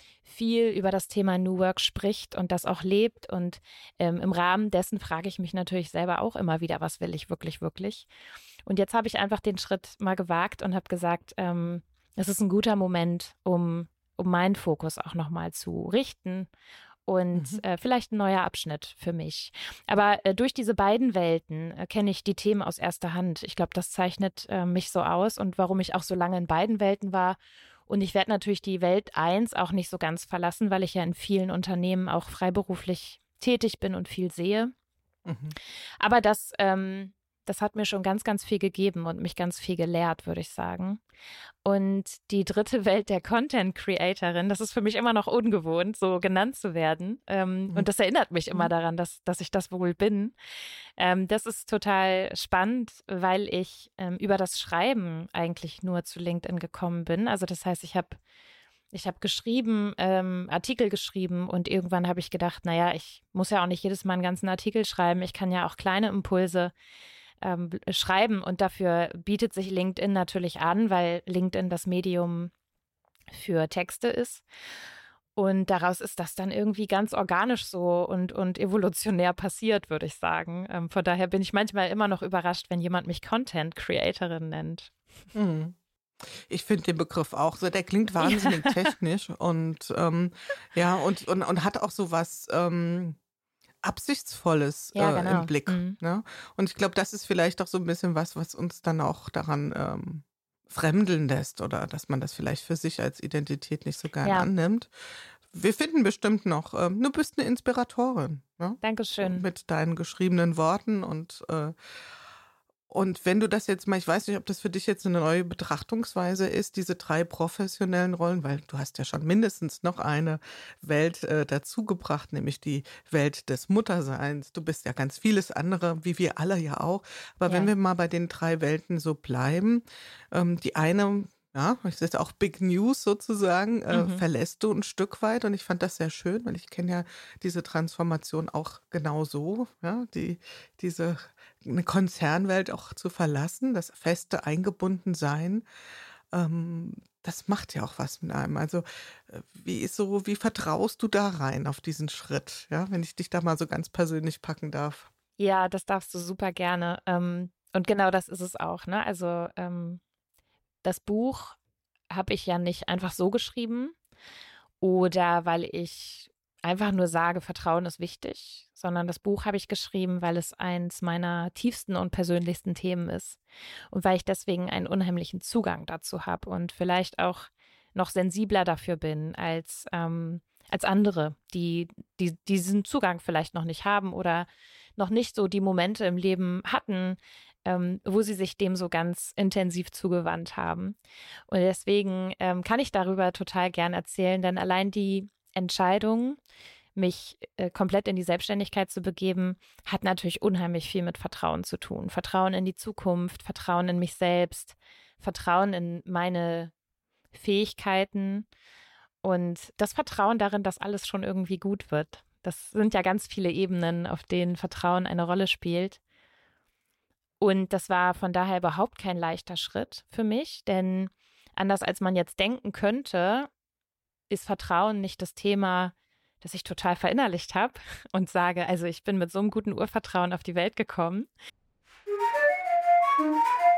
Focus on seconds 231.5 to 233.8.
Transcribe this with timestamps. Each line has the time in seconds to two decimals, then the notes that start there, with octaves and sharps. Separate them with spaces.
232.07 G#4
232.19 A#5
232.34 D5
232.48 F#5
232.65 F5
232.81 F5
233.02 C#6
233.18 D#4
233.32 A#5
233.45 B5
233.59 F5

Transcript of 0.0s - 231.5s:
viel über das Thema New Work spricht und das auch lebt und ähm, im Rahmen dessen frage ich mich natürlich selber auch immer wieder, was will ich wirklich, wirklich? Und jetzt habe ich einfach den Schritt mal gewagt und habe gesagt, ähm, es ist ein guter Moment, um um meinen Fokus auch nochmal zu richten und mhm. äh, vielleicht ein neuer Abschnitt für mich. Aber äh, durch diese beiden Welten äh, kenne ich die Themen aus erster Hand. Ich glaube, das zeichnet äh, mich so aus und warum ich auch so lange in beiden Welten war. Und ich werde natürlich die Welt eins auch nicht so ganz verlassen, weil ich ja in vielen Unternehmen auch freiberuflich tätig bin und viel sehe. Mhm. Aber das ähm, das hat mir schon ganz, ganz viel gegeben und mich ganz viel gelehrt, würde ich sagen. Und die dritte Welt der Content Creatorin, das ist für mich immer noch ungewohnt, so genannt zu werden. Ähm, mhm. Und das erinnert mich immer mhm. daran, dass, dass ich das wohl bin. Ähm, das ist total spannend, weil ich ähm, über das Schreiben eigentlich nur zu LinkedIn gekommen bin. Also das heißt, ich habe ich habe geschrieben, ähm, Artikel geschrieben und irgendwann habe ich gedacht, naja, ich muss ja auch nicht jedes Mal einen ganzen Artikel schreiben. Ich kann ja auch kleine Impulse ähm, schreiben und dafür bietet sich LinkedIn natürlich an, weil LinkedIn das Medium für Texte ist. Und daraus ist das dann irgendwie ganz organisch so und, und evolutionär passiert, würde ich sagen. Ähm, von daher bin ich manchmal immer noch überrascht, wenn jemand mich Content Creatorin nennt. Mhm. Ich finde den Begriff auch so, der klingt wahnsinnig technisch und ähm, ja, und, und, und hat auch so was ähm, Absichtsvolles ja, äh, genau. im Blick. Mhm. Ne? Und ich glaube, das ist vielleicht auch so ein bisschen was, was uns dann auch daran ähm, fremdeln lässt oder dass man das vielleicht für sich als Identität nicht so gerne ja. annimmt. Wir finden bestimmt noch, ähm, du bist eine Inspiratorin. Ne? Dankeschön. Mit deinen geschriebenen Worten und äh, und wenn du das jetzt mal, ich weiß nicht, ob das für dich jetzt eine neue Betrachtungsweise ist, diese drei professionellen Rollen, weil du hast ja schon mindestens noch eine Welt äh, dazugebracht, nämlich die Welt des Mutterseins. Du bist ja ganz vieles andere, wie wir alle ja auch. Aber ja. wenn wir mal bei den drei Welten so bleiben, ähm, die eine ja, ich sage auch Big News sozusagen, äh, mhm. verlässt du ein Stück weit und ich fand das sehr schön, weil ich kenne ja diese Transformation auch genau so, ja, die, diese eine Konzernwelt auch zu verlassen, das feste Eingebundensein, ähm, das macht ja auch was mit einem. Also äh, wie ist so, wie vertraust du da rein auf diesen Schritt, ja, wenn ich dich da mal so ganz persönlich packen darf? Ja, das darfst du super gerne. Ähm, und genau das ist es auch, ne? Also ähm das Buch habe ich ja nicht einfach so geschrieben oder weil ich einfach nur sage, Vertrauen ist wichtig, sondern das Buch habe ich geschrieben, weil es eins meiner tiefsten und persönlichsten Themen ist und weil ich deswegen einen unheimlichen Zugang dazu habe und vielleicht auch noch sensibler dafür bin als ähm, als andere, die, die diesen Zugang vielleicht noch nicht haben oder noch nicht so die Momente im Leben hatten, ähm, wo sie sich dem so ganz intensiv zugewandt haben. Und deswegen ähm, kann ich darüber total gern erzählen, denn allein die Entscheidung, mich äh, komplett in die Selbstständigkeit zu begeben, hat natürlich unheimlich viel mit Vertrauen zu tun. Vertrauen in die Zukunft, Vertrauen in mich selbst, Vertrauen in meine Fähigkeiten und das Vertrauen darin, dass alles schon irgendwie gut wird. Das sind ja ganz viele Ebenen, auf denen Vertrauen eine Rolle spielt. Und das war von daher überhaupt kein leichter Schritt für mich, denn anders als man jetzt denken könnte, ist Vertrauen nicht das Thema, das ich total verinnerlicht habe und sage, also ich bin mit so einem guten Urvertrauen auf die Welt gekommen.